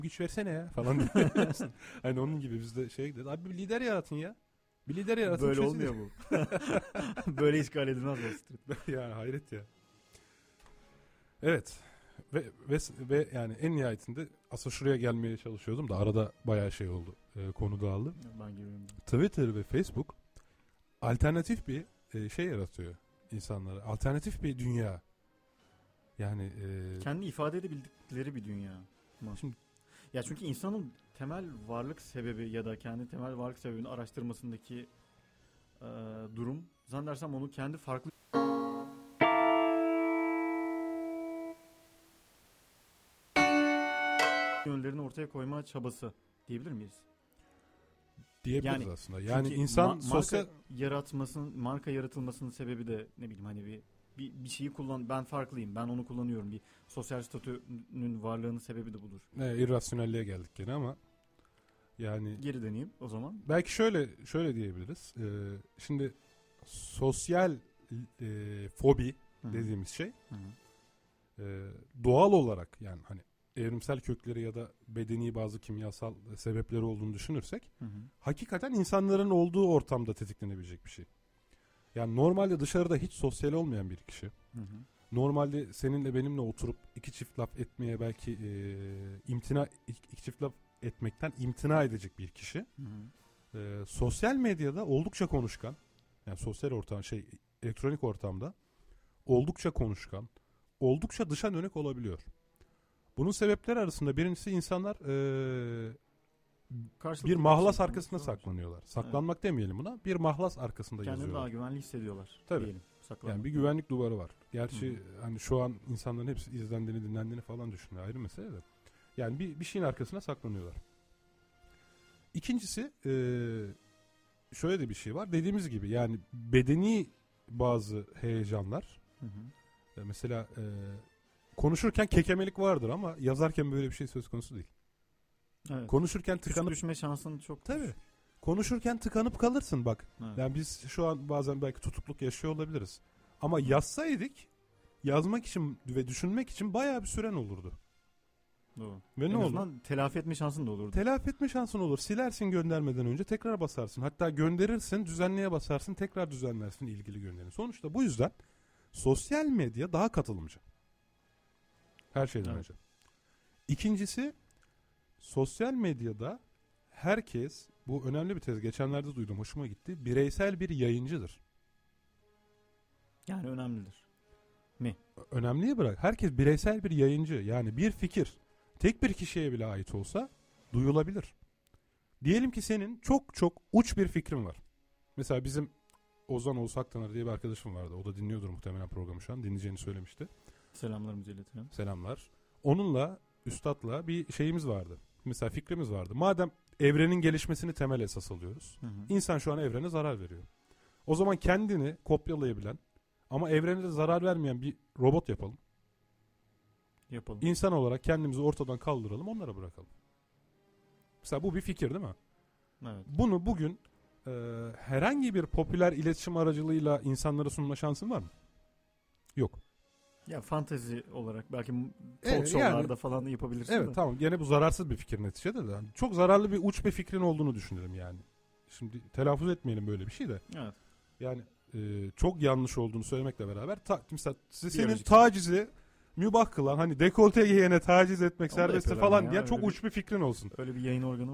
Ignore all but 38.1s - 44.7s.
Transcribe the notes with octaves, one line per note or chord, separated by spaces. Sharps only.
A#2 C#3 C#4
E4 A4 F5 A#5 D6
D4 F#4 F#5
C5 E5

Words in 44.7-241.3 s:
yönlerini ortaya koyma çabası diyebilir miyiz? diyebiliriz Yani- aslında. Yani Çünkü insan ma- sosyal marka yaratmasının marka yaratılmasının sebebi de ne bileyim hani bir bir, bir şeyi kullan ben farklıyım ben onu kullanıyorum bir sosyal statünün varlığının sebebi de budur. e, irrasyonelliğe geldik gene ama yani Geri döneyim o zaman. belki şöyle şöyle diyebiliriz. E, şimdi sosyal e, fobi Hı hı. dediğimiz şey e, doğal olarak yani hani evrimsel kökleri ya da bedeni bazı kimyasal sebepleri olduğunu düşünürsek Hı hı. hakikaten insanların olduğu ortamda tetiklenebilecek bir şey. Yani normalde dışarıda hiç sosyal olmayan bir kişi Hı hı. normalde seninle benimle oturup iki çift laf etmeye belki e, imtina iki, iki çift laf etmekten imtina edecek bir kişi Hı hı. e, sosyal medyada oldukça konuşkan yani sosyal ortam şey elektronik ortamda oldukça konuşkan oldukça dışa dönük olabiliyor. Bunun sebepleri arasında birincisi insanlar e, Karşılıklı bir mahlas var. saklanıyorlar. Saklanmak demeyelim buna. Bir mahlas arkasında Kendini yazıyorlar. daha güvenli hissediyorlar. Tabii. Diyelim. Saklanmak. Yani bir güvenlik duvarı var. Gerçi Hı. hani şu an insanların hepsi izlendiğini dinlendiğini falan düşünüyor ayrı mesele de. Yani bir, bir şeyin arkasına saklanıyorlar. İkincisi eee, şöyle de bir şey var. Dediğimiz gibi yani bedeni bazı heyecanlar Hı hı. e, mesela eee, konuşurken kekemelik vardır ama yazarken böyle bir şey söz konusu değil. Evet. Konuşurken Küçük tıkanıp düşme şansın çok tabii. Konuşurken tıkanıp kalırsın bak. Evet. Yani biz şu an bazen belki tutukluk yaşıyor olabiliriz. Ama yazsaydık yazmak için ve düşünmek için bayağı bir süren olurdu. Doğru. Ve en ne olur? telafi etme şansın da olurdu. Telafi etme şansın olur. Silersin göndermeden önce tekrar basarsın. Hatta gönderirsin düzenleye basarsın tekrar düzenlersin ilgili gönderin. Sonuçta bu yüzden sosyal medya daha katılımcı. Her şeyden Evet. önce. İkincisi sosyal medyada herkes bu önemli bir tez geçenlerde duydum hoşuma gitti. Bireysel bir yayıncıdır. yani önemlidir. önemliyi bırak. Herkes bireysel bir yayıncı. Yani bir fikir tek bir kişiye bile ait olsa duyulabilir. Diyelim ki senin çok çok uç bir fikrin var. Mesela bizim Ozan Oğuz Aktaner diye bir arkadaşım vardı. O da dinliyordur muhtemelen programı şu an. Dinleyeceğini söylemişti. Selamlarımızı iletelim. Selamlar. Onunla, üstadla bir şeyimiz vardı. Mesela fikrimiz vardı. Madem evrenin gelişmesini temel esas alıyoruz. Hı hı. İnsan şu an evrene zarar veriyor. O zaman kendini kopyalayabilen ama evrene de zarar vermeyen bir robot yapalım. Yapalım. İnsan olarak kendimizi ortadan kaldıralım onlara bırakalım. Mesela bu bir fikir değil mi? Evet. Bunu bugün e, herhangi bir popüler iletişim aracılığıyla insanlara sunma şansın var mı? Yok. Ya fantezi olarak belki Evet, show'larda yani- falan yapabilirsin Evet de. tamam gene bu zararsız bir fikir neticede de. Yani çok zararlı bir uç bir fikrin olduğunu düşünürüm yani. Şimdi telaffuz etmeyelim böyle bir şey de. Evet. Yani e, çok yanlış olduğunu söylemekle beraber ta, mesela senin Biyolojik. tacizi mübah kılan hani dekolte giyene taciz etmek Onu serbesttir falan ya, diye çok bir- uç bir fikrin olsun. Öyle bir yayın organı